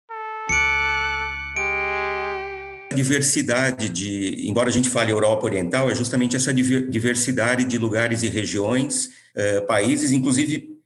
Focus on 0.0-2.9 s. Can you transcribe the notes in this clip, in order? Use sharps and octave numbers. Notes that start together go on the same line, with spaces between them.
A4
C#2 D6 F#6 C#7 D7
G#3 G4 D7